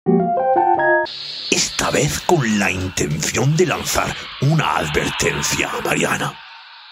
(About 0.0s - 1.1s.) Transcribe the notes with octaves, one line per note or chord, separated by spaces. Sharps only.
F3 G#3 A#3 F#4 G4
F5
C5 G5
F4 F#5 G5 A5
F4 D#5 A#5 G#6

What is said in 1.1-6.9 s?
Esta vez con la intención de lanzar una advertencia a Mariana.